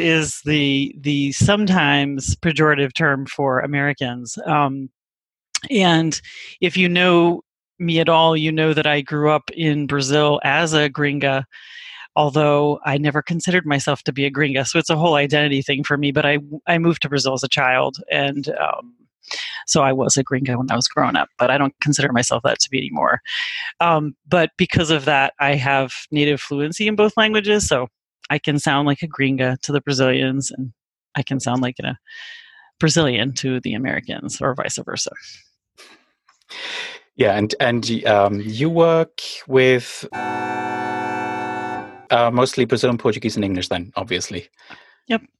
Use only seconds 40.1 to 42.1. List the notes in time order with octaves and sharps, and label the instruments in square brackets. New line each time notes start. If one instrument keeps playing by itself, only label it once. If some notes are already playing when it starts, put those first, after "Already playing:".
[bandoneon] G#2 B2 F#5 G5 A5